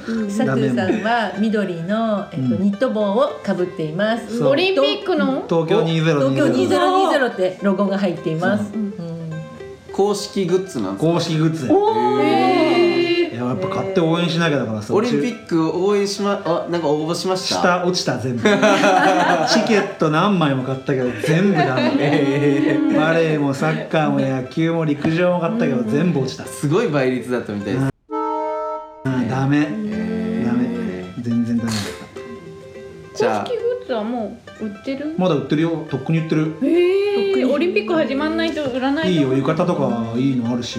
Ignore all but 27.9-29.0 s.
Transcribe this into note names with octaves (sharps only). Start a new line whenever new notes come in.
D#4 A4